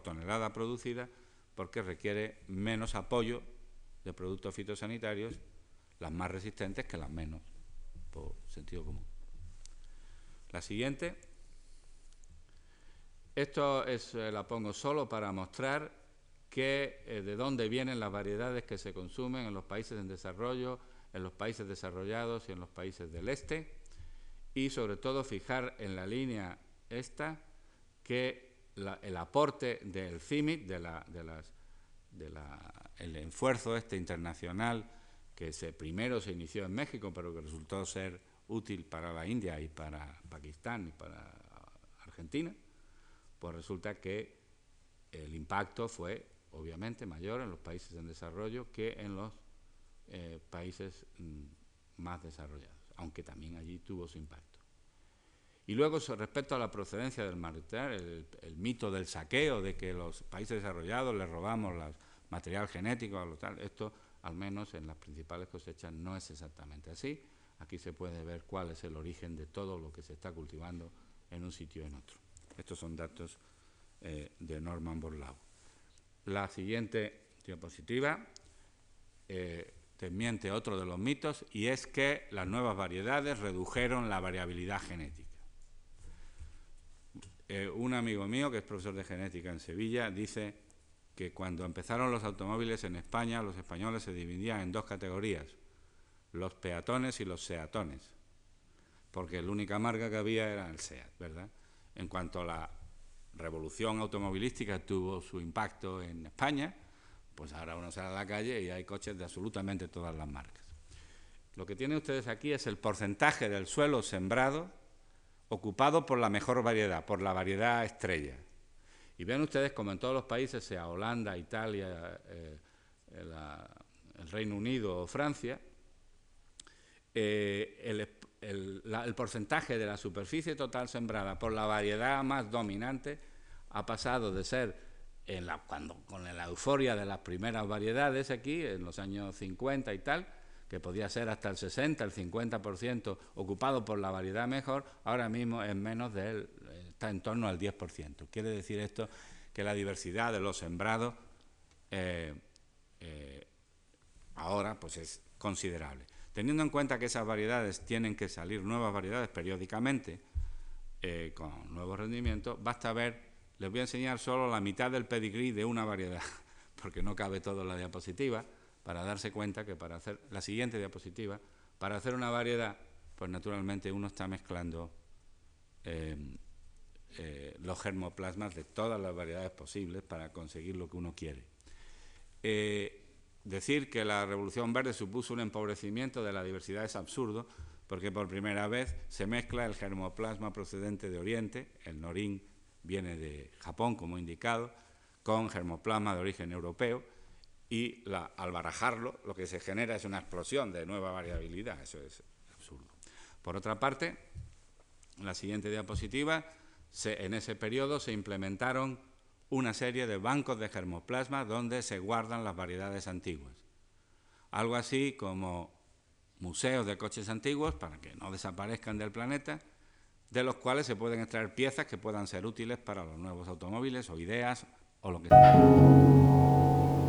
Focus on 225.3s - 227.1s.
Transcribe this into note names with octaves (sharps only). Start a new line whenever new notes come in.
F#1 D#5 F#5
F2 C#3
F#1
C#3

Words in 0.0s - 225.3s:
tonelada producida porque requiere menos apoyo de productos fitosanitarios, las más resistentes que las menos, por sentido común. La siguiente. Esto es, eh, la pongo solo para mostrar que, eh, de dónde vienen las variedades que se consumen en los países en desarrollo, en los países desarrollados y en los países del este. Y sobre todo fijar en la línea esta que el aporte del CIMIC, de la, de las, de la, el esfuerzo este internacional que se, primero se inició en México, pero que resultó ser útil para la India y para Pakistán y para Argentina, pues resulta que el impacto fue obviamente mayor en los países en desarrollo que en los eh, países mm, más desarrollados aunque también allí tuvo su impacto. Y luego, respecto a la procedencia del material, el, mito del saqueo, de que los países desarrollados les robamos el material genético, tal, esto, al menos en las principales cosechas, no es exactamente así. Aquí se puede ver cuál es el origen de todo lo que se está cultivando en un sitio y en otro. Estos son datos eh, de Norman Borlaug. La siguiente diapositiva eh, desmiente otro de los mitos y es que las nuevas variedades redujeron la variabilidad genética. Eh, un amigo mío, que es profesor de genética en Sevilla, dice que cuando empezaron los automóviles en España, los españoles se dividían en dos categorías, los peatones y los seatones, porque la única marca que había era el SEAT, ¿verdad? En cuanto a la revolución automovilística tuvo su impacto en España, pues ahora uno sale a la calle y hay coches de absolutamente todas las marcas. Lo que tienen ustedes aquí es el porcentaje del suelo sembrado ocupado por la mejor variedad, por la variedad estrella. Y ven ustedes como en todos los países, sea Holanda, Italia, eh, el Reino Unido o Francia, eh, el, porcentaje de la superficie total sembrada por la variedad más dominante ha pasado de ser, en la, cuando, con la euforia de las primeras variedades aquí, en los años 50 y tal, que podía ser hasta el 60, el 50% ocupado por la variedad mejor, ahora mismo es menos de está en torno al 10%. Quiere decir esto que la diversidad de los sembrados eh, eh, ahora pues es considerable. Teniendo en cuenta que esas variedades tienen que salir nuevas variedades periódicamente eh, con nuevos rendimientos, basta ver, les voy a enseñar solo la mitad del pedigrí de una variedad, porque no cabe todo la diapositiva, para darse cuenta que para hacer la siguiente diapositiva, para hacer una variedad, pues naturalmente uno está mezclando eh, eh, los germoplasmas de todas las variedades posibles para conseguir lo que uno quiere. Decir que la Revolución Verde supuso un empobrecimiento de la diversidad es absurdo, porque por primera vez se mezcla el germoplasma procedente de Oriente, el norín viene de Japón, como indicado, con germoplasma de origen europeo, y al barajarlo lo que se genera es una explosión de nueva variabilidad, eso es absurdo. Por otra parte, en la siguiente diapositiva, en ese periodo se implementaron una serie de bancos de germoplasma donde se guardan las variedades antiguas. Algo así como museos de coches antiguos para que no desaparezcan del planeta, de los cuales se pueden extraer piezas que puedan ser útiles para los nuevos automóviles o ideas o lo que